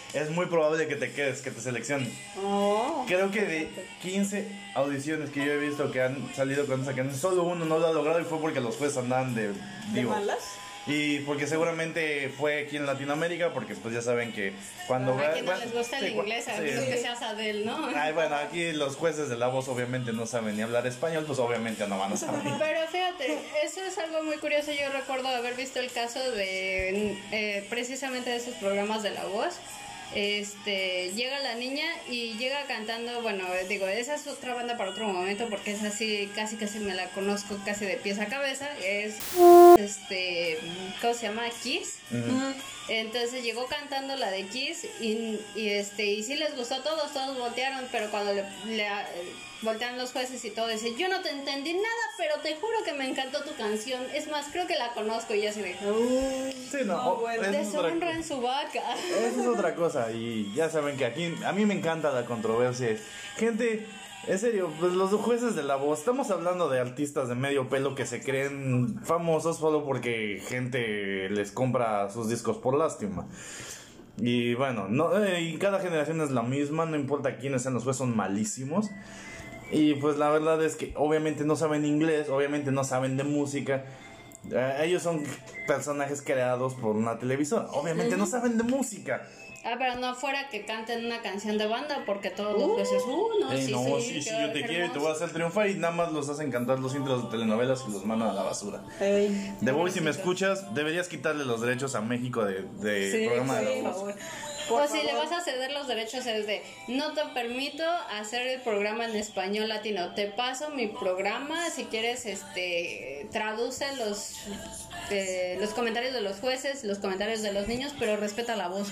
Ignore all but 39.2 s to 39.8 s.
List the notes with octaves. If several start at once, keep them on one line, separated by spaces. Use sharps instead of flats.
F4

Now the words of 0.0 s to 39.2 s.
Es muy probable que te quedes, que te seleccionen. Oh. Creo que de 15 audiciones que yo he visto que han salido con esa canción, solo uno no lo ha logrado y fue porque los jueces andaban de ¿De divo. malas? Y porque seguramente fue aquí en Latinoamérica, porque pues ya saben que cuando... A quien no bueno, les gusta el inglés, a sí. menos que seas Adele, ¿no? Ay, bueno, aquí los jueces de la voz obviamente no saben ni hablar español, pues obviamente no van a saber. Pero fíjate, eso es algo muy curioso. Yo recuerdo haber visto el caso de eh, precisamente de esos programas de la voz. Este llega la niña y llega cantando, bueno, digo, esa es otra banda para otro momento porque es así, casi casi me la conozco casi de pies a cabeza, es